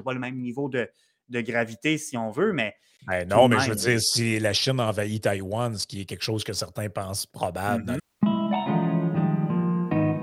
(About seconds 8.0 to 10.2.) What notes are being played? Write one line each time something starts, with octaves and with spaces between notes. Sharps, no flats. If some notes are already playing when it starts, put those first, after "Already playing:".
G#3 E4
D5 F#5 A5 A#5
E3 F3 G#3 A3 C#4 F4
D#3 F3 G3 G#3
F3 A#3
G#2 D#3 B3 D#4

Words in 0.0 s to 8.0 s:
Ce n'est pas le même niveau de, gravité, si on veut, mais. Ben non, mais je veux dire, si la Chine envahit Taïwan, ce qui est quelque chose que certains pensent probable dans mm-hmm.